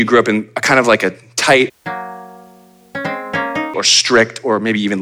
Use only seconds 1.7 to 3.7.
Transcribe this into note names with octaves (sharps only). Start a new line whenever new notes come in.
F#3 A#3
C#4
G#3 C4
A#3 C#4
D#4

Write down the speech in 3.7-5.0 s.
or strict or maybe even